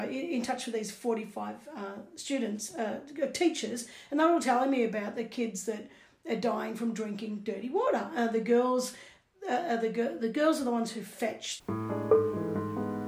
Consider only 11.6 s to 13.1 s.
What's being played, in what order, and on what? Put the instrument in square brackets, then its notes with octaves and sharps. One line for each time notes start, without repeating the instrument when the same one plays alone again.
[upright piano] A2
G#3 D4 G#4
[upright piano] G#2 [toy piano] A4
[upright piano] E3 G#3
G#2
G#3 B3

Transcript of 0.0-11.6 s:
in, in touch with these 45 uh, students, uh, teachers, and they were all telling me about the kids that are dying from drinking dirty water. Uh, the girls. Uh, the gir- the girls are the ones who fetch